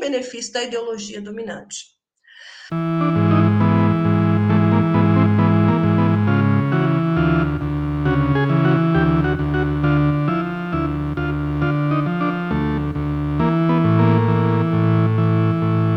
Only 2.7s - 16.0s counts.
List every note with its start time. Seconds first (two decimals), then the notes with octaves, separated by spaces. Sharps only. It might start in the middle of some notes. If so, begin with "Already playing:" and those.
2.72 E3
3.01 D4
3.16 G#2
3.31 D#4
3.60 E3 B3
4.05 G#2
4.49 E3 A3
4.72 A#3
4.94 G#2 B3
5.16 C4
5.39 E3 B3
5.68 A#3
5.83 G#2
5.98 B3
6.27 C#3 F4
6.72 E3 F#4
7.17 D2 F4
7.61 D2
8.05 C#3 F#4
8.35 G#4
8.49 E3
8.65 F#4
8.94 D2 G4
9.24 F#4
9.39 D2
9.54 F#4
9.83 D3 F4
10.28 F3 E4
10.72 D2 E4
11.17 D2 F4
11.61 D3 F4
11.91 D#4
12.06 F3
12.21 D4
12.51 D2 A3
12.95 D2
13.40 E3 A#3
13.69 B3
13.84 A2
13.99 A#3
14.28 E3
14.73 A2
15.18 E3
15.62 A2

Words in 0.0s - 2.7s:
benefício da ideologia dominante.